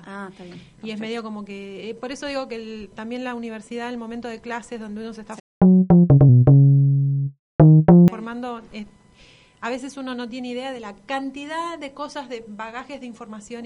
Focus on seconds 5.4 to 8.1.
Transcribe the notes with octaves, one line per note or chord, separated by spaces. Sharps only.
F#3
F3
C#3
C#3
B2
C#3
D#3
F3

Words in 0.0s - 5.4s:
Ah, está bien. Y es medio como que, eh, por eso digo que el- también la universidad, el momento de clases donde uno se está Sí.